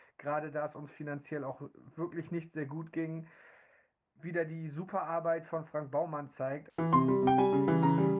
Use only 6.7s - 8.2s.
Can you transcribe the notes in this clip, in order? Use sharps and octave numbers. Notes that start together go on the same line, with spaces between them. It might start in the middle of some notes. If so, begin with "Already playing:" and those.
E3
C3 C6
G3
C3 G5
G3 G#5
C#3
E3
C#3 A#5
G3